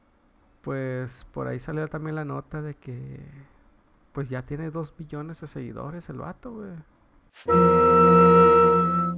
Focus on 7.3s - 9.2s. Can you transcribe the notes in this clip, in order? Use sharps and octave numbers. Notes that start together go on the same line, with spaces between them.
E2 F3 A#4 E6